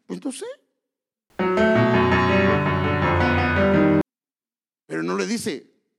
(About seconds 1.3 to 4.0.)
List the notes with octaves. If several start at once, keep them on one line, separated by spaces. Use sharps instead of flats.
F#3
A3
B2
F#2
F#2
G3
D3
F#2
D3
F2
B3
B3
G3
D#3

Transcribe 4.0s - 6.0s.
Pero no le dice,